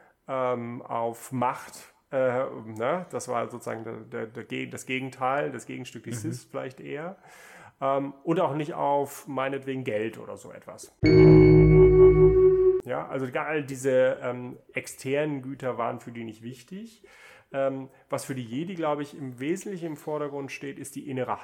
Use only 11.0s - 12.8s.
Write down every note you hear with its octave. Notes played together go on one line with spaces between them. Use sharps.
A1 D#3 F#4 C#7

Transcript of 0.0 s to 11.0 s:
ähm, auf Macht. Äh, ne? Das war sozusagen der, der, der, das Gegenteil, das Gegenstück, die mhm. Sis vielleicht eher. Ähm, und auch nicht auf meinetwegen Geld oder so etwas.